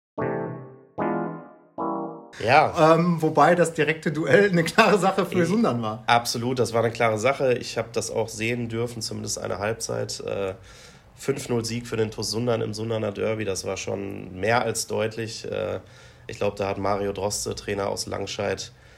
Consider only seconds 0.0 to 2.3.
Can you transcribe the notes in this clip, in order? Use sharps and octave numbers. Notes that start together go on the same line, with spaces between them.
C3 E3 A3 D4
E3 G#3 B3 D4 F4
E3 G3 A#3 C#4 E4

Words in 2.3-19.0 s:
Ja. Ähm, wobei das direkte Duell eine klare Sache für ich, Sundern war. Absolut, das war eine klare Sache. Ich habe das auch sehen dürfen, zumindest eine Halbzeit. Äh, 5-0 Sieg für den TuS Sundern im Sunderner Derby, das war schon mehr als deutlich. Äh, ich glaube, da hat Mario Droste, Trainer aus Langscheid,